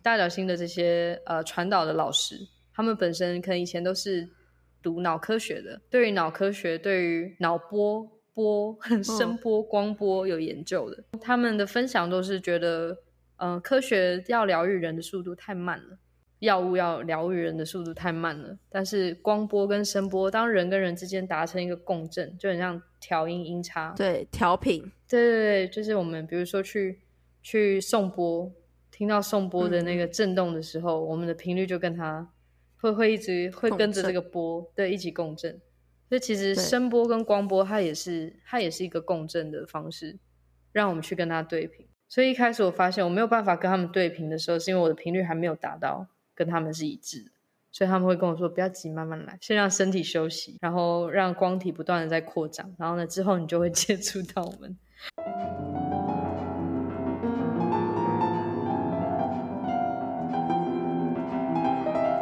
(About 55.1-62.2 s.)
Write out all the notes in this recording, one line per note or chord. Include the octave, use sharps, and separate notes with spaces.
E5
G3 F5
F#1
D3
F2 F#5
G3 G5
F#1 G#5
C2
C2
E3
C3
C2
C2
A#3
A1
F3 G#5
G#2 A5
A#3
A#5
A1
F3 A5
G1
C#3
G5
F#2 G#5
F3
E5
G1 F5
F#5
C2 G5
C2
G3
F#5
B2 F5
C2
C2
E2 F#5
E2 G5
F3 G5
C3
E2
E2
C2
C2
E3
G#5
C3 G5
C2
D#5
E5
F5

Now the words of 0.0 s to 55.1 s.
大角星的这些呃传导的老师，他们本身可能以前都是读脑科学的，对于脑科学、对于脑波波、 声波、光波有研究的。哦、他们的分享都是觉得，嗯、呃，科学要疗愈人的速度太慢了。药物要疗愈人的速度太慢了，但是光波跟声波，当人跟人之间达成一个共振，就很像调音音差，对，调频，对对对，就是我们比如说去去颂钵，听到颂钵的那个震动的时候，嗯、我们的频率就跟它会会一直会跟着这个波，振对，一起共振。所以其实声波跟光波，它也是它也是一个共振的方式，让我们去跟它对频。所以一开始我发现我没有办法跟他们对频的时候，是因为我的频率还没有达到。跟他们是一致的，所以他们会跟我说：“不要急，慢慢来，先让身体休息，然后让光体不断的在扩张，然后呢，之后你就会 接触到我们。”